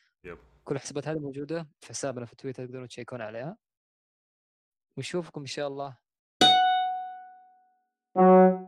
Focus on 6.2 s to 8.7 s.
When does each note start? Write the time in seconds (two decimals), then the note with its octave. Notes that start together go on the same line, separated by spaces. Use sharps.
6.41 F#5
8.17 F#3